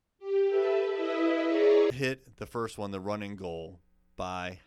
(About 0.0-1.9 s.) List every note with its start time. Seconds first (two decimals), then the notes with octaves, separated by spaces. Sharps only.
0.19 G4
0.47 A4 B4 E5
0.92 E4 B4 D#5 E5
1.44 G#4 C#5 D5 A#5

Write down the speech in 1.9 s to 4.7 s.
hit the first one, the running goal, by